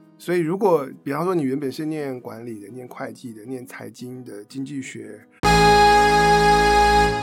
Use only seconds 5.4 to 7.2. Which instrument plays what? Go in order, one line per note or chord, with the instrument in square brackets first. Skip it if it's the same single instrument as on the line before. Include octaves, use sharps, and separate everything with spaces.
[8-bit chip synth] A1 G#4 G#5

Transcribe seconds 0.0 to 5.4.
所以，如果比方说你原本是念管理的、念会计的、念财经的、经济学，